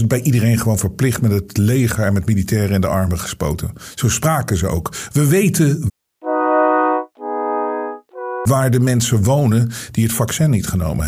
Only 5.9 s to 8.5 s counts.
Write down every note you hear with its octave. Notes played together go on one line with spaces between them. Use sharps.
D#4 F#4 B4 D#5
B3 D#4 G#4
F#4 B4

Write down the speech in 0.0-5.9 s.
het bij iedereen gewoon verplicht met het leger en met militairen in de armen gespoten. Zo spraken ze ook. We weten